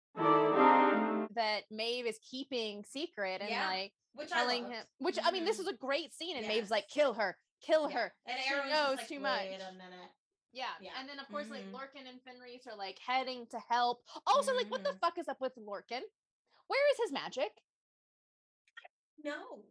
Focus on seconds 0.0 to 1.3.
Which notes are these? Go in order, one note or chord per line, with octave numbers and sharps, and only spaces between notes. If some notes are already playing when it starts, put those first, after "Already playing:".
D#3 E4 A4 D5
C4 D4 D#4 G4 G#4 F5
A3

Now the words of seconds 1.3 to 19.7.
that Maeve is keeping secret and Yeah, like which telling I him loved. which I mean this is a great scene and Maeve's like kill her kill Yeah. her and she Erawan's knows just like, too Wait much." a minute. yeah. Yeah. and then of course like Lorcan and Fenris are like heading to help also like what the fuck is up with Lorcan where is his magic No.